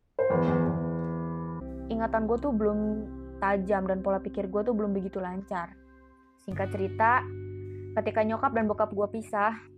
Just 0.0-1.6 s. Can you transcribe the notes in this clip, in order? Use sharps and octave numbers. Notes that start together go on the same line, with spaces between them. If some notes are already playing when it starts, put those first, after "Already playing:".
C5
E2 B4
E2
E2